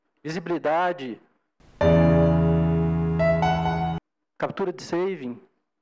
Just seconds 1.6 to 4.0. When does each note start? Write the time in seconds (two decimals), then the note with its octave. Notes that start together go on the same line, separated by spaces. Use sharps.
1.81 E2 C#3 E3 D5
3.19 E5
3.42 F#5
3.65 F#5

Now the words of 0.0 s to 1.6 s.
visibilidade,